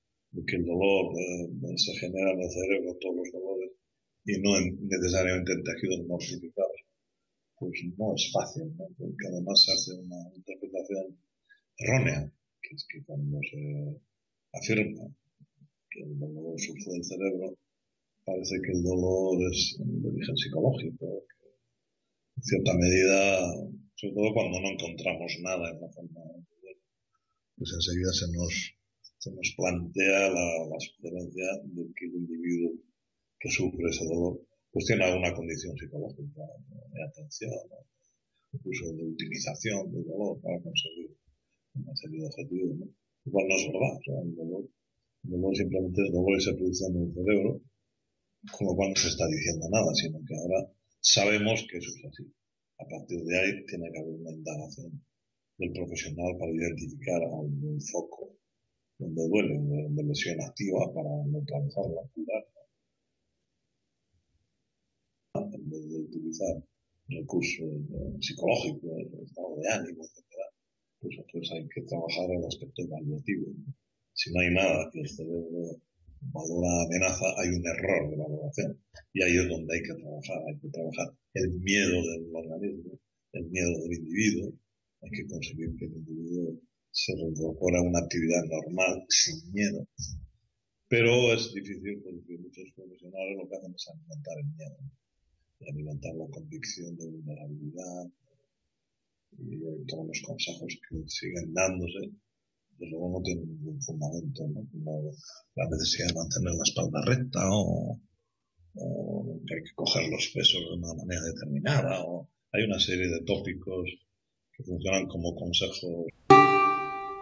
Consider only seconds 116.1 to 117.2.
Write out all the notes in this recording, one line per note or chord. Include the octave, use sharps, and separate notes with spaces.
G4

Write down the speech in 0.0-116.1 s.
de que el dolor eh, se genera en el cerebro, todos los dolores, y no necesariamente en tejidos mortificados, pues no es fácil, ¿no? porque además se hace una interpretación errónea, que es que cuando se afirma que el dolor surge del cerebro, parece que el dolor es de origen psicológico, que en cierta medida, sobre todo cuando no encontramos nada en la forma pues enseguida se nos, se nos plantea la, la sugerencia de que el individuo que sufre ese dolor pues tiene alguna condición psicológica de atención, incluso de utilización del dolor para conseguir una serie de objetivos. ¿no? Igual no es verdad, o sea, el dolor, el dolor simplemente es dolor y se produce en el cerebro, con lo cual no se está diciendo nada, sino que ahora sabemos que eso es así. A partir de ahí tiene que haber una indagación del profesional para identificar algún foco donde duele, de lesión activa para neutralizarla, curarla en vez de utilizar recursos psicológicos, estado de ánimo, etc., pues entonces hay que trabajar el aspecto evaluativo. Si no hay nada que el cerebro valora amenaza, hay un error de valoración. Y ahí es donde hay que trabajar. Hay que trabajar el miedo del organismo, el miedo del individuo. Hay que conseguir que el individuo se reincorpore a una actividad normal, sin miedo. Pero es difícil porque muchos profesionales lo que hacen es alimentar el miedo de alimentar la convicción de vulnerabilidad y todos los consejos que siguen dándose, desde luego no tienen ningún fundamento, ¿no? Como la necesidad de mantener la espalda recta o, o que hay que coger los pesos de una manera determinada o hay una serie de tópicos que funcionan como consejos